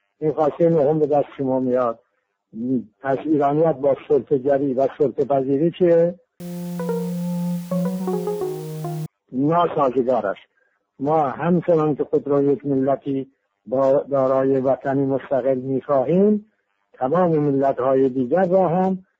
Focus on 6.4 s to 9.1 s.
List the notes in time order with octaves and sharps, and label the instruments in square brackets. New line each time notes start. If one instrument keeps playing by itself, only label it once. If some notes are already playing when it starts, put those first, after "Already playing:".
Already playing: [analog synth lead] F3
[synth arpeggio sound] B4
A#4
[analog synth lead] F3 [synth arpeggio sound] C#5
[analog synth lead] F#3 [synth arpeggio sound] B4
[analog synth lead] F#3
[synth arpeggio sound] F#4
[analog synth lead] F3 [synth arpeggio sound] G#4
[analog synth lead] F3 [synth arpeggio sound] G#4
[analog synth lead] D#3 [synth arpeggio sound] F#4
[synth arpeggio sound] F4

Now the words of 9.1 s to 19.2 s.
ناسازگار است ما همچنان که خود را یک ملتی دارای وطنی مستقل می‌خواهیم تمام ملت های دیگر را هم